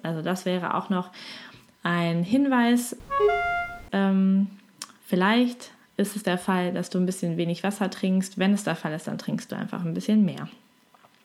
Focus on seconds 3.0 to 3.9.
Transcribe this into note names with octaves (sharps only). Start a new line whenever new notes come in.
C#5
G#4
F5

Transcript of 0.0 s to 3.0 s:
Also das wäre auch noch ein Hinweis.